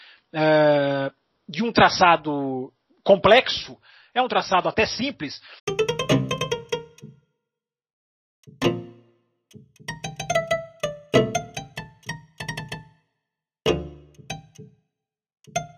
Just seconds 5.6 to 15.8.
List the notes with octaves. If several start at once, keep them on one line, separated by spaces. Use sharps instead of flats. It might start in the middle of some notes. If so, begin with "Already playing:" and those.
G4
A4
A#4
C5
C2 C3 G3 C4 D5
C5
C5
A#4
A#4
A#2 F3 C4 A5
A#5
G5
G5
F5
E5
E5
D5
C2 A#2 A3 E5
F5
G5
A5
A#5
A5
A#5
A5
A5
D2 D3 F3
G5
F5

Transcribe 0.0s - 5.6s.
é, de um traçado complexo. É um traçado até simples,